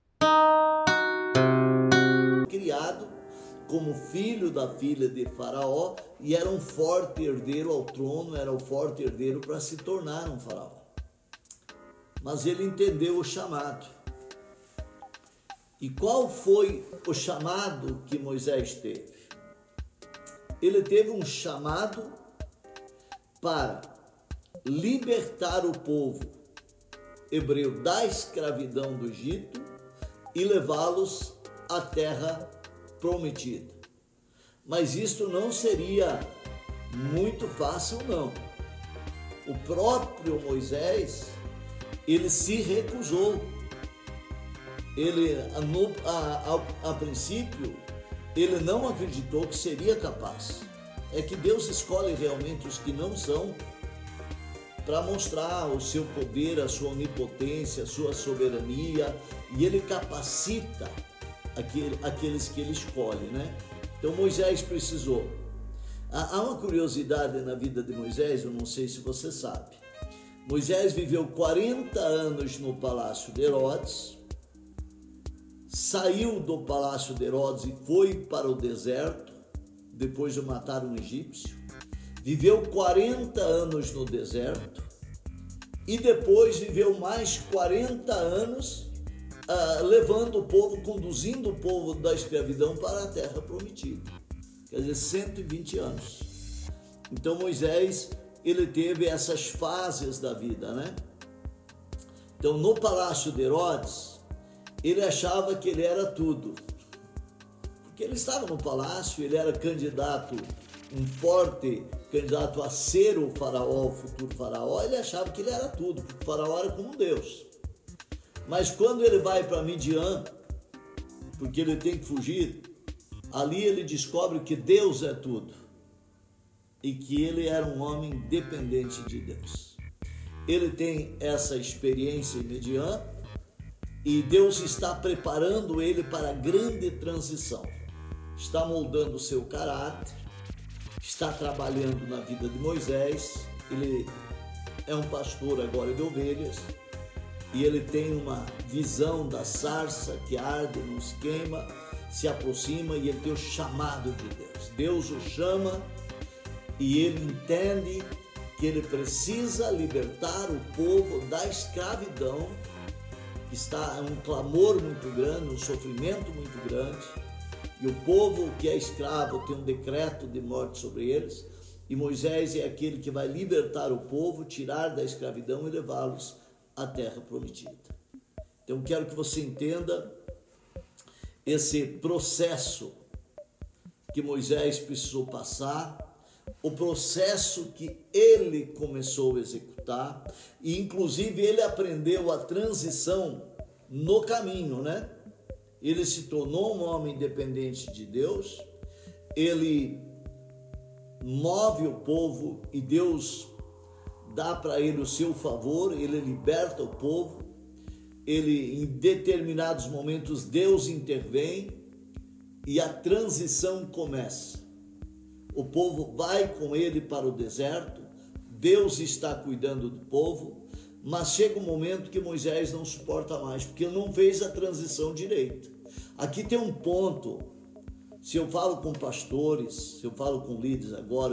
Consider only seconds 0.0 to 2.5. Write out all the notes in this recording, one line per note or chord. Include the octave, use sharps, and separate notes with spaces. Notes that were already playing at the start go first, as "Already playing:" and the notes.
D#4
F#4
C3
F#4